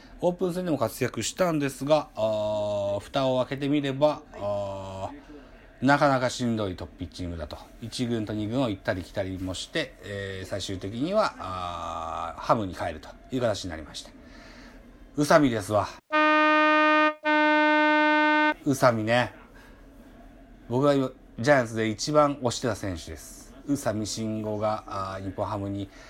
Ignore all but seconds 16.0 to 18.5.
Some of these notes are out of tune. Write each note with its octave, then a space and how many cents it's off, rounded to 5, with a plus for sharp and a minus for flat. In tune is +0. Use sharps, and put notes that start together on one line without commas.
D#4 -30
D#4 -45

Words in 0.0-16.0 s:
オープン戦でも活躍したんですが、あ蓋を開けてみれば、あなかなかしんどいトップピッチングだと。1軍と2軍を行ったり来たりもして、えー、最終的にはあハムに帰るという形になりました。宇佐美ですわ。